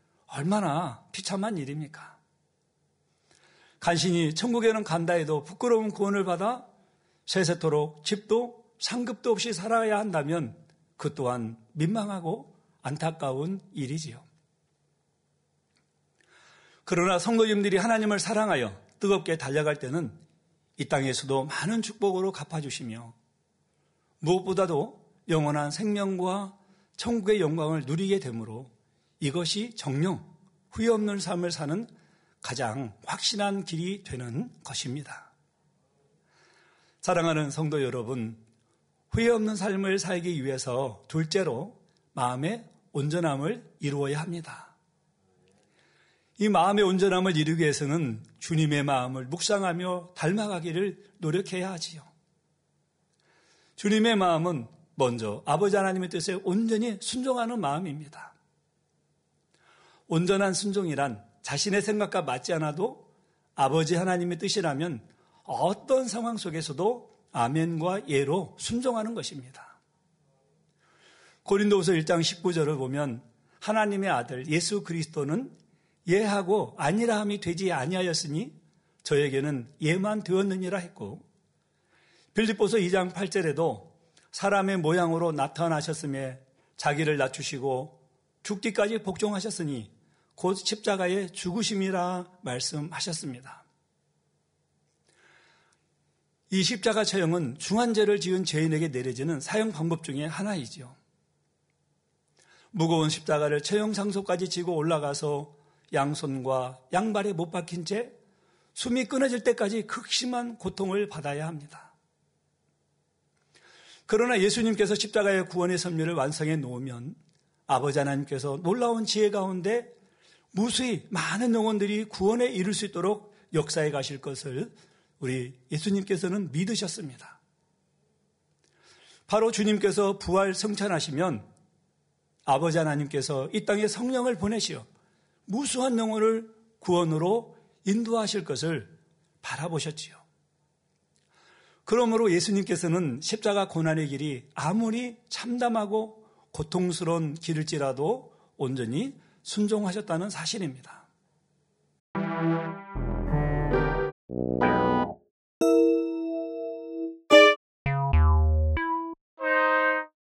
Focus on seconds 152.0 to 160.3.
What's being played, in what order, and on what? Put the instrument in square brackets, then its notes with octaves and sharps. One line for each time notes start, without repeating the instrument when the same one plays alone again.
[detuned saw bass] E3 [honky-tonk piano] G3
[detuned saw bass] E1
[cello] D3
[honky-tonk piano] B3 G4 A#4
[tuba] B1
[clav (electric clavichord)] F2 G#3 G5 [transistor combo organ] B3
[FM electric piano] E4 A#4 E5
[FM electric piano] D#4 G#4 [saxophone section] D5
[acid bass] C#3
D#2
E4
[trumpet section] D#4 C5